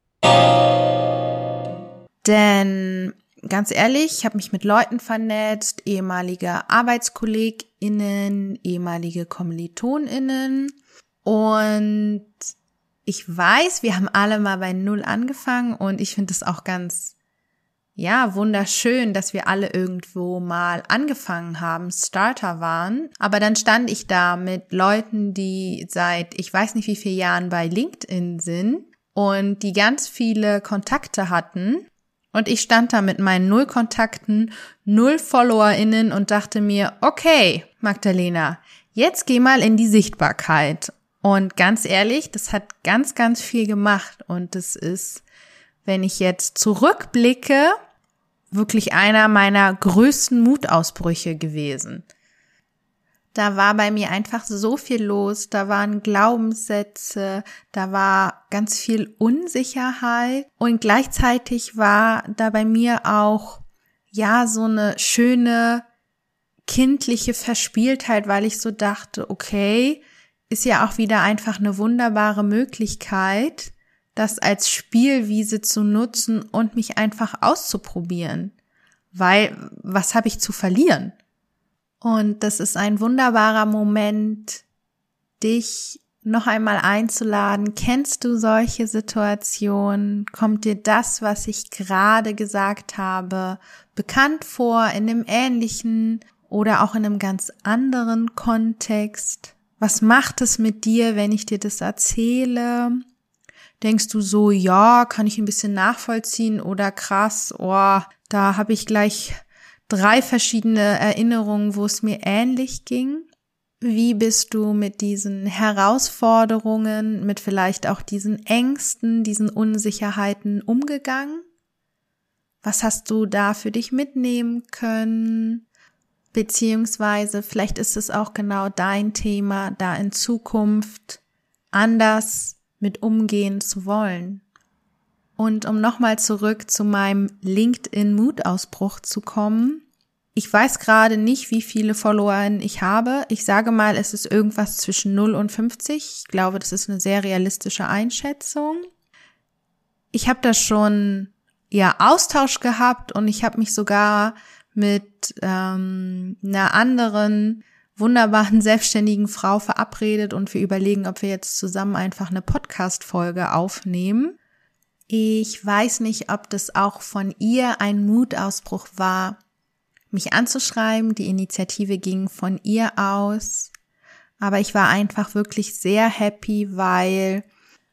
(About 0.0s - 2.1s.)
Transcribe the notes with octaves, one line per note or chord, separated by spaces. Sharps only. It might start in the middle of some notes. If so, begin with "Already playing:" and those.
B2 F3 C#4 D#4 G4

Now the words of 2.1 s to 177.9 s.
Denn ganz ehrlich, ich habe mich mit Leuten vernetzt, ehemalige ArbeitskollegInnen, ehemalige KommilitonInnen und ich weiß, wir haben alle mal bei Null angefangen und ich finde es auch ganz ja, wunderschön, dass wir alle irgendwo mal angefangen haben, Starter waren. Aber dann stand ich da mit Leuten, die seit ich weiß nicht wie vielen Jahren bei LinkedIn sind und die ganz viele Kontakte hatten. Und ich stand da mit meinen Null Kontakten, Null FollowerInnen und dachte mir, okay, Magdalena, jetzt geh mal in die Sichtbarkeit. Und ganz ehrlich, das hat ganz, ganz viel gemacht. Und das ist, wenn ich jetzt zurückblicke, wirklich einer meiner größten Mutausbrüche gewesen. Da war bei mir einfach so viel los, da waren Glaubenssätze, da war ganz viel Unsicherheit und gleichzeitig war da bei mir auch ja so eine schöne kindliche Verspieltheit, weil ich so dachte, okay, ist ja auch wieder einfach eine wunderbare Möglichkeit, das als Spielwiese zu nutzen und mich einfach auszuprobieren. Weil, was habe ich zu verlieren? Und das ist ein wunderbarer Moment, dich noch einmal einzuladen. Kennst du solche Situationen? Kommt dir das, was ich gerade gesagt habe, bekannt vor in einem ähnlichen oder auch in einem ganz anderen Kontext? Was macht es mit dir, wenn ich dir das erzähle? denkst du so, ja, kann ich ein bisschen nachvollziehen oder krass, oh, da habe ich gleich drei verschiedene Erinnerungen, wo es mir ähnlich ging. Wie bist du mit diesen Herausforderungen, mit vielleicht auch diesen Ängsten, diesen Unsicherheiten umgegangen? Was hast du da für dich mitnehmen können? Beziehungsweise vielleicht ist es auch genau dein Thema, da in Zukunft anders mit umgehen zu wollen. Und um nochmal zurück zu meinem LinkedIn-Mutausbruch zu kommen, ich weiß gerade nicht, wie viele Follower ich habe. Ich sage mal, es ist irgendwas zwischen 0 und 50. Ich glaube, das ist eine sehr realistische Einschätzung. Ich habe da schon ja Austausch gehabt und ich habe mich sogar mit ähm, einer anderen wunderbaren selbstständigen Frau verabredet und wir überlegen, ob wir jetzt zusammen einfach eine Podcast-Folge aufnehmen. Ich weiß nicht, ob das auch von ihr ein Mutausbruch war, mich anzuschreiben. Die Initiative ging von ihr aus. Aber ich war einfach wirklich sehr happy, weil